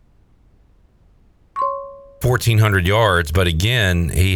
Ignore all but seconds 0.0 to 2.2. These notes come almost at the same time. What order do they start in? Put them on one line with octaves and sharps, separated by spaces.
C#6 C6 C#5